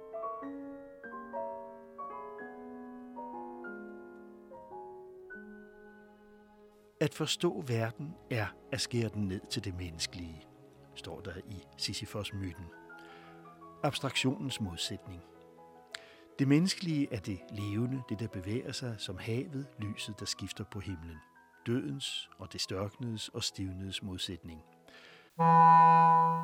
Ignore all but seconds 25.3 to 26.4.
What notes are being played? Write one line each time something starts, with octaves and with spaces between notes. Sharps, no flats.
E3